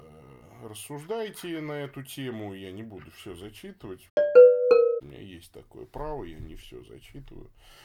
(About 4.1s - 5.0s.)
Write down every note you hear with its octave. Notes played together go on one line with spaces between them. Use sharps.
D5
B4
A#4